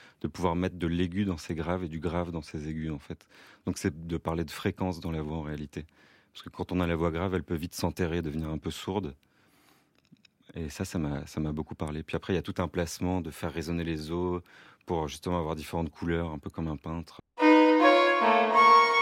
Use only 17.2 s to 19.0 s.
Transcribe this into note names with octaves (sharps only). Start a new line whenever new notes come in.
D#4 B4
F4 C#5
A3 A#3
A#4 C#6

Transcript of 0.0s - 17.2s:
de pouvoir mettre de l'aigu dans ses graves et du grave dans ses aigus en fait. Donc c'est de parler de fréquence dans la voix en réalité. Parce que quand on a la voix grave, elle peut vite s'enterrer, devenir un peu sourde. Et ça, ça m'a beaucoup parlé. Puis après, il y a tout un placement de faire résonner les os pour justement avoir différentes couleurs, un peu comme un peintre.